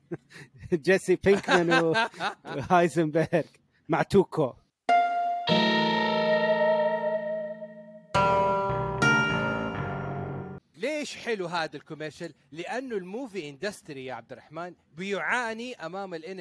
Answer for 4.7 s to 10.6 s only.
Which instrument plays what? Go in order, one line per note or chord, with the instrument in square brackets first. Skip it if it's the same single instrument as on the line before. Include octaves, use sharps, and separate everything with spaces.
[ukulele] F5
[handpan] E3 F#3 A3 [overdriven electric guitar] A4 A#4 [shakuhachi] D#5
[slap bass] E1 [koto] G3
[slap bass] B1 D#3
[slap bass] C#3 A3 D4 [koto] A#4
[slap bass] A1
F#1 G2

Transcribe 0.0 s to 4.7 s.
جيسي بينكمان وهايزنبرغ مع توكو